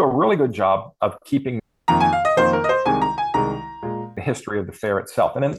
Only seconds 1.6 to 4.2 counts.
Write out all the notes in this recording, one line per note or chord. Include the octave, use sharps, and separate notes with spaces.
F2 D#3 A#3 A#5
G#5
F5
D#5
F2 D#3 A#3 C5
A#4
D#5
C5
C2 C3 D#3 G#3 G#5
A#5
G#5
C2 C3 D#3 G#3 A#5
A#2 G#3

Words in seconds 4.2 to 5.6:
the history of the fair itself. And then,